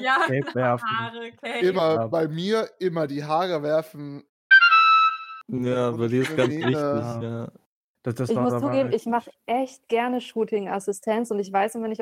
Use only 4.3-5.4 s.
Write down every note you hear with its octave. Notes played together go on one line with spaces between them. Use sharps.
G6
F6
E6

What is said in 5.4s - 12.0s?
Ja, bei dir ist ganz wichtig. Ja. Das, das ich muss zugeben, ich mache echt gerne Shooting-Assistenz und ich weiß immer nicht,